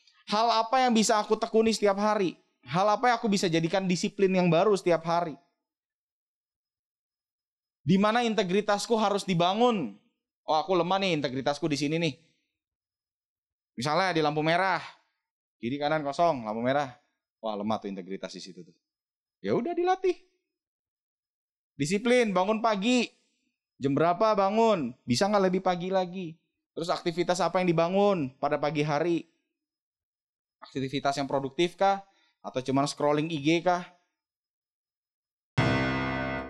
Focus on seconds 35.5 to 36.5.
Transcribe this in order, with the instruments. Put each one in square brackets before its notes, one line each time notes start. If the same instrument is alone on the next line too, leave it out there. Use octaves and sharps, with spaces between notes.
[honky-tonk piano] G1 C2